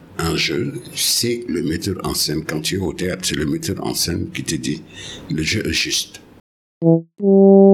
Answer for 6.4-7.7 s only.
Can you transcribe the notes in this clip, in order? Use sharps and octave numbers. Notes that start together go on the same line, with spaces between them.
E3
G3